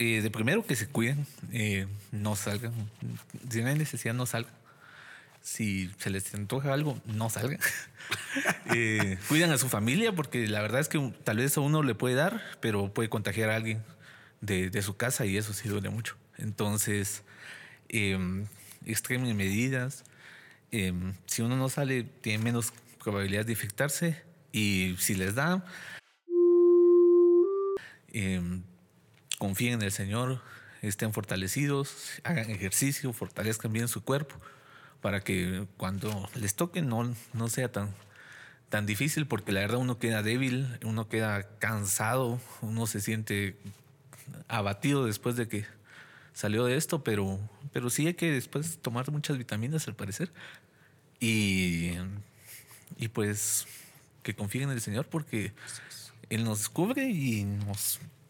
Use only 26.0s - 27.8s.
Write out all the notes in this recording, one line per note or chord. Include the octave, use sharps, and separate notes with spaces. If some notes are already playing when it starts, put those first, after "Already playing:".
F4
G4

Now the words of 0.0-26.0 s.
Eh, de primero que se cuiden, no salgan. Si no hay necesidad, no salgan si se les antoja algo, no salgan. eh, cuidan a su familia porque la verdad es que tal vez a uno le puede dar, pero puede contagiar a alguien de, su casa y eso sí duele mucho. Entonces, eh, extremen medidas. Em, si uno no sale, tiene menos probabilidad de infectarse y si les da,